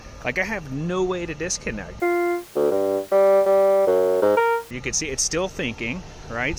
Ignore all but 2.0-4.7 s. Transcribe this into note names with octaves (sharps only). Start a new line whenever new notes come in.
F4
D2
G2
G3
G3
F#2
G#2
A#4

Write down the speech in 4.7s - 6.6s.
You can see it's still thinking, right?